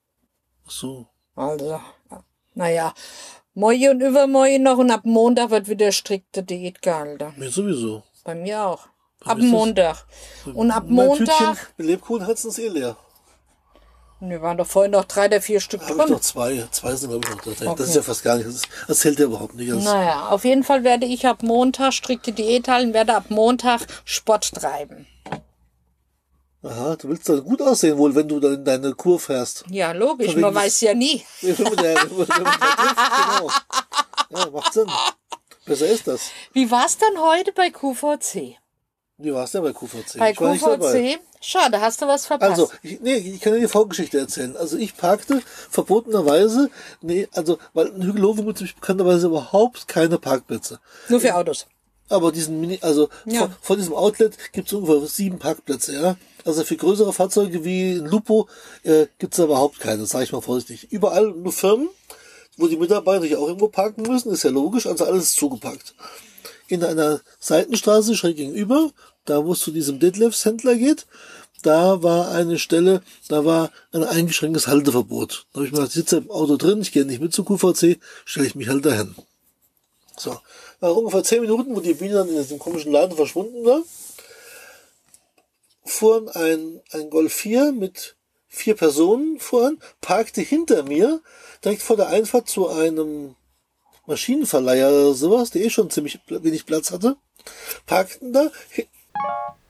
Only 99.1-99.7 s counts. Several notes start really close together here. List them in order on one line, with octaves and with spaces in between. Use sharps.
G#5 C#6 D5 F5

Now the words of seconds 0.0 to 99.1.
Ach so. Also, naja. Morgen und übermorgen noch und ab Montag wird wieder strikte Diät gehalten. Mir sowieso. Bei mir auch. Ab ist es- Montag. Und ab Mein Montag. Lebkuchen hat's uns eh leer. Wir waren doch vorhin noch drei oder vier Stück ich drin. noch zwei. Zwei sind glaube ich noch da. Das Okay. ist ja fast gar nicht. Das, das zählt ja überhaupt nicht. Das, Naja, auf jeden Fall werde ich ab Montag strikte Diät halten, werde ab Montag Sport treiben. Aha, du willst dann gut aussehen wohl, wenn du dann in deine Kur fährst. Ja, logisch, man weiß ja nie. Der, der genau. Ja, macht Sinn. Besser ist das. Wie war's dann heute bei QVC? Wie war's denn bei QVC? Bei. QVC? Schade, hast du was verpasst. Also, ich, nee, ich kann dir die Vorgeschichte erzählen. Also ich parkte verbotenerweise, nee, also, weil in Hügelhofen gibt es bekannterweise überhaupt keine Parkplätze. Nur für Autos. Aber diesen Mini, also Ja. von, von diesem Outlet gibt es ungefähr sieben Parkplätze, ja. Also für größere Fahrzeuge wie Lupo äh, gibt es da überhaupt keine, sage ich mal vorsichtig. Überall nur Firmen, wo die Mitarbeiter sich auch irgendwo parken müssen, ist ja logisch, also alles zugepackt. In einer Seitenstraße schräg gegenüber, da wo es zu diesem Detlefs Händler geht, da war eine Stelle, da war ein eingeschränktes Halteverbot. Da habe ich mir gedacht, ich sitze im Auto drin, ich gehe nicht mit zu QVC, stelle ich mich halt dahin. So. Nach ungefähr zehn Minuten, wo die Biene dann in diesem komischen Laden verschwunden war, fuhren ein, ein Golf 4 mit vier Personen fuhren, parkte hinter mir, direkt vor der Einfahrt zu einem Maschinenverleiher oder sowas, der eh schon ziemlich wenig Platz hatte, parkten da,